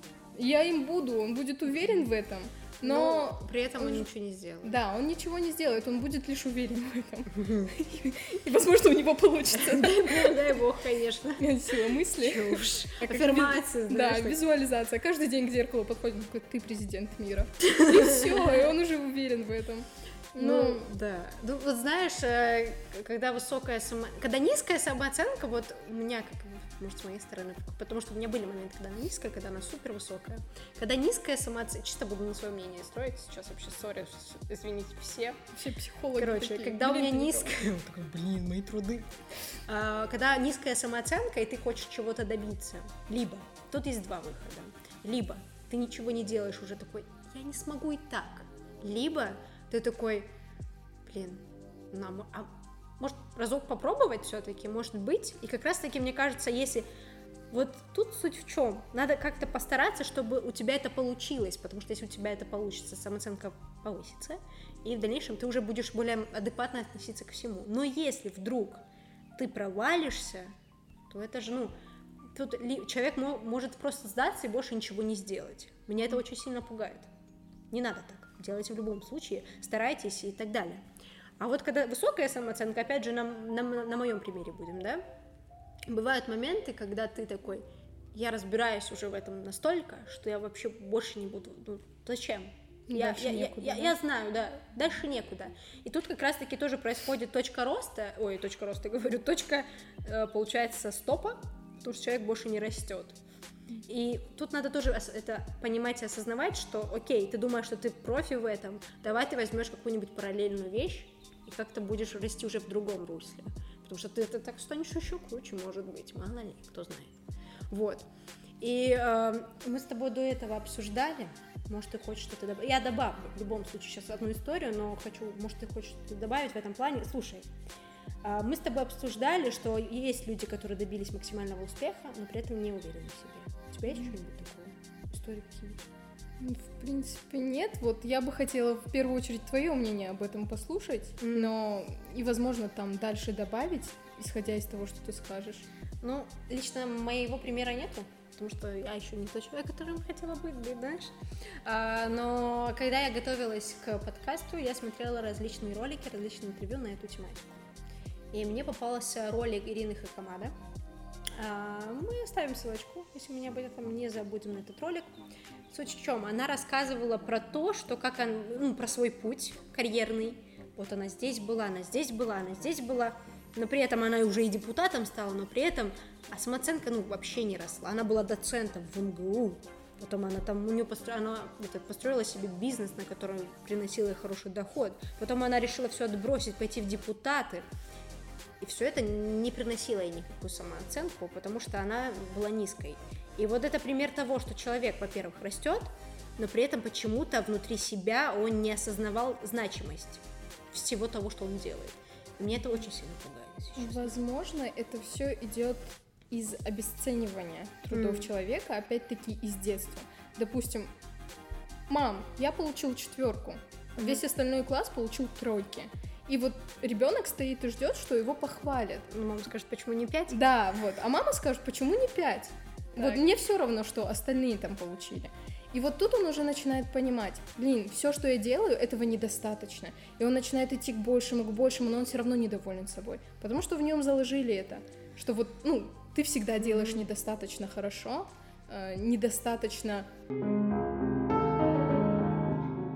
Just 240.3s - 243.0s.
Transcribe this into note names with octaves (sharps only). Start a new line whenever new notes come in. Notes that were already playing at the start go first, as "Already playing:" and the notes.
Already playing: C3 G#4
G#3
C#2
C3
D#2 A4
D#2 D#4
C#4
G#3 C#4
D#2
C3
F#3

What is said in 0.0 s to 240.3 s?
Я им буду, он будет уверен в этом, но, но при этом он, он ничего не сделает. Да, он ничего не сделает, он будет лишь уверен в этом. И, возможно, у него получится. Дай бог, конечно. Сила мысли. Чушь. Аффирмация, Да, визуализация. Каждый день к зеркалу подходит, такой, ты президент мира. И все, и он уже уверен в этом. Ну, ну, да. Ну, вот знаешь, э, когда высокая само... Когда низкая самооценка, вот у меня, как, может, с моей стороны, потому что у меня были моменты, когда она низкая, когда она супер высокая. Когда низкая самооценка, чисто буду на свое мнение строить, сейчас вообще сори, извините все. Все психологи Короче, такие. когда блин, у меня низкая... Такой, блин, мои труды. А, когда низкая самооценка, и ты хочешь чего-то добиться, либо, тут есть два выхода, либо ты ничего не делаешь уже такой, я не смогу и так, либо ты такой, блин, нам, а может разок попробовать все-таки, может быть, и как раз-таки мне кажется, если вот тут суть в чем? Надо как-то постараться, чтобы у тебя это получилось, потому что если у тебя это получится, самооценка повысится, и в дальнейшем ты уже будешь более адекватно относиться к всему. Но если вдруг ты провалишься, то это же, ну, тут человек может просто сдаться и больше ничего не сделать. Меня это очень сильно пугает. Не надо так. Делайте в любом случае, старайтесь и так далее. А вот когда высокая самооценка, опять же, на, на, на моем примере будем, да, бывают моменты, когда ты такой, я разбираюсь уже в этом настолько, что я вообще больше не буду, ну, зачем? Я, я, некуда, я, да? я, я знаю, да, дальше некуда. И тут как раз-таки тоже происходит точка роста, ой, точка роста, говорю, точка, э, получается, стопа, потому что человек больше не растет. И тут надо тоже это понимать и осознавать, что, окей, ты думаешь, что ты профи в этом, давай ты возьмешь какую-нибудь параллельную вещь и как-то будешь расти уже в другом русле. Потому что ты, ты так станешь еще круче, может быть, мало ли, кто знает. Вот. И э, мы с тобой до этого обсуждали, может, ты хочешь что-то добавить. Я добавлю в любом случае сейчас одну историю, но хочу, может, ты хочешь что-то добавить в этом плане. Слушай, мы с тобой обсуждали, что есть люди, которые добились максимального успеха, но при этом не уверены в себе. У тебя есть что-нибудь такое? Истории какие-нибудь? В принципе, нет. Вот я бы хотела в первую очередь твое мнение об этом послушать, mm. но и, возможно, там дальше добавить, исходя из того, что ты скажешь. Ну, лично моего примера нету, потому что я еще не тот человек, которым хотела быть, знаешь. А, но когда я готовилась к подкасту, я смотрела различные ролики, различные интервью на эту тематику. И мне попался ролик Ирины Хакамада. А, мы оставим ссылочку, если меня будет там, не забудем на этот ролик. Суть в чем? Она рассказывала про то, что как он, ну, про свой путь карьерный. Вот она здесь была, она здесь была, она здесь была. Но при этом она уже и депутатом стала, но при этом а самооценка, ну, вообще не росла. Она была доцентом в МГУ. Потом она там, у нее постро... она это, построила себе бизнес, на котором приносила ей хороший доход. Потом она решила все отбросить, пойти в депутаты. И все это не приносило ей никакую самооценку, потому что она была низкой. И вот это пример того, что человек, во-первых, растет, но при этом почему-то внутри себя он не осознавал значимость всего того, что он делает. И меня это очень сильно пугает. Возможно, это все идет из обесценивания трудов mm. человека, опять-таки из детства. Допустим, мам, я получил четверку, mm-hmm. весь остальной класс получил тройки. И вот ребенок стоит и ждет, что его похвалят. Ну, мама скажет, почему не пять? Да, вот. А мама скажет, почему не пять? Вот мне все равно, что остальные там получили. И вот тут он уже начинает понимать, блин, все, что я делаю, этого недостаточно. И он начинает идти к большему, к большему, но он все равно недоволен собой. Потому что в нем заложили это. Что вот, ну, ты всегда делаешь недостаточно хорошо, э, недостаточно